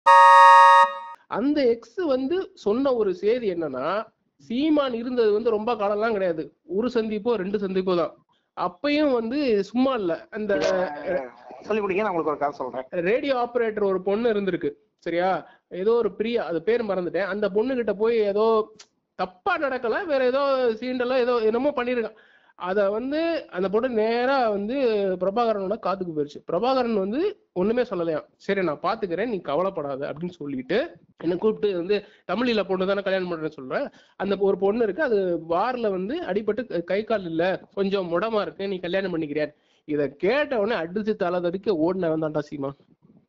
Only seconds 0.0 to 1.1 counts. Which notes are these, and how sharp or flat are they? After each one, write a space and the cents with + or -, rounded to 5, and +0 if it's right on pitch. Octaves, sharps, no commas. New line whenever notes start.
C#5 +0 A#5 +0 D#6 +0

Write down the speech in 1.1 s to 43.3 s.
அந்த எக்ஸ் வந்து சொன்ன ஒரு செய்தி என்னன்னா சீமான் இருந்தது வந்து ரொம்ப காலம்லாம் கிடையாது. ஒரு சந்திப்போ ரெண்டு சந்திப்போ தான். அப்பயும் வந்து சும்மா இல்ல. அந்த சொல்லி கொடுங்க நான் உங்களுக்கு ஒரு கதை சொல்றேன். ரேடியோ ஆபரேட்டர் ஒரு பொண்ணு இருந்திருக்கு. சரியா? ஏதோ ஒரு பிரியா அது பேர் மறந்துட்டேன். அந்த பொண்ணு கிட்ட போய் ஏதோ தப்பா நடக்கல வேற ஏதோ சீண்டெல்லாம் ஏதோ என்னமோ பண்ணிருக்கான். அதை வந்து அந்த பொண்ணு நேராக வந்து பிரபாகரனோட காத்துக்கு போயிடுச்சு பிரபாகரன் வந்து ஒண்ணுமே சொல்லலையாம் சரி நான் பாத்துக்கிறேன் நீ கவலைப்படாத அப்படின்னு சொல்லிட்டு என்ன கூப்பிட்டு வந்து தமிழில பொண்ணு தானே கல்யாணம் பண்றேன்னு சொல்றேன் அந்த ஒரு பொண்ணு இருக்கு அது வாரில் வந்து அடிபட்டு கை கால் இல்ல கொஞ்சம் முடமா இருக்கு நீ கல்யாணம் பண்ணிக்கிறியா இதை கேட்ட உடனே அடிச்சு தலை தடிக்க ஓடினவன் தான்டா சீமா